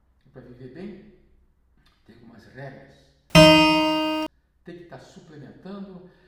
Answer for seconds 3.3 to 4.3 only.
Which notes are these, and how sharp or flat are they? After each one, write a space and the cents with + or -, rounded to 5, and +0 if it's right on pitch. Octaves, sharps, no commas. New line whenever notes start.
D#4 +0 C6 -45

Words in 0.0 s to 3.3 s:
Para viver bem, tem algumas regras.